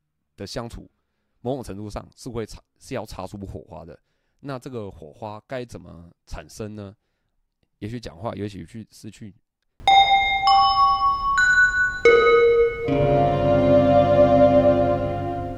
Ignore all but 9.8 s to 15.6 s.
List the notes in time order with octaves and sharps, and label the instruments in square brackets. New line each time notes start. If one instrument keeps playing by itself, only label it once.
[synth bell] G5
C#6
F#6
A#4
[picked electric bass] G1 C#3 [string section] C4 F4 [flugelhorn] D5